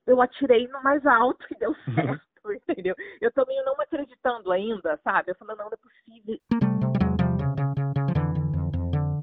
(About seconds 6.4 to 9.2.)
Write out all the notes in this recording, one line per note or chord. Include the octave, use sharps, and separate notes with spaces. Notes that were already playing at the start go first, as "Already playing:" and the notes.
A#3
C3 G3 A3
C3
G3
E2 F#3 G#3
C3 F3 G3
C#3
C#3
C#3
C#3
F3
F2 D3 E3
D3
F2
F2
D3